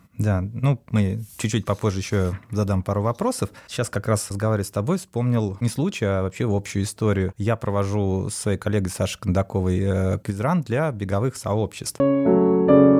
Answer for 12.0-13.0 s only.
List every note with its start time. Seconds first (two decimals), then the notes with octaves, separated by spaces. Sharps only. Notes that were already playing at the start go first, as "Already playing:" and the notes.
Already playing: C#3 C#5
12.25 F#3 A3
12.68 C#3 D5